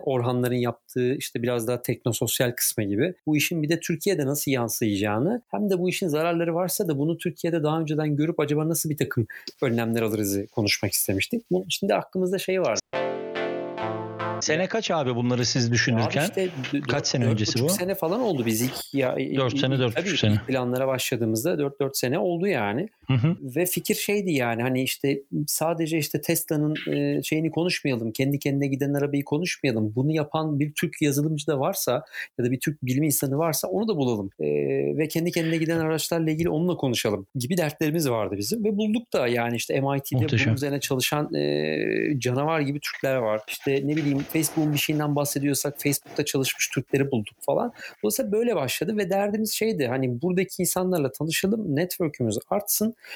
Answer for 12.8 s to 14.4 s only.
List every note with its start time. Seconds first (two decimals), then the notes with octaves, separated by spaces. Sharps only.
12.93 C3 F3 A3 D4
13.35 C3 F3 A3 D4
13.78 A2 F3 A3
14.20 A2 F3 A3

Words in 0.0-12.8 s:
Orhanların yaptığı işte biraz daha teknososyal kısmı gibi bu işin bir de Türkiye'de nasıl yansıyacağını hem de bu işin zararları varsa da bunu Türkiye'de daha önceden görüp acaba nasıl bir takım önlemler alırızı konuşmak istemiştik. Bunun içinde aklımızda şey vardı.